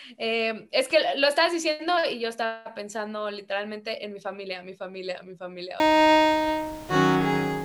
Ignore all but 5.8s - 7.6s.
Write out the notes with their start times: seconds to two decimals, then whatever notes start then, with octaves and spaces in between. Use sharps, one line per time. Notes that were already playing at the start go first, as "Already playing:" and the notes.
Already playing: D#4
6.89 D#3 F#3 C#4 F#4
7.23 G#4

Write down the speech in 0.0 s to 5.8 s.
Eh, es que lo estabas diciendo y yo estaba pensando literalmente en mi familia, mi familia, mi familia.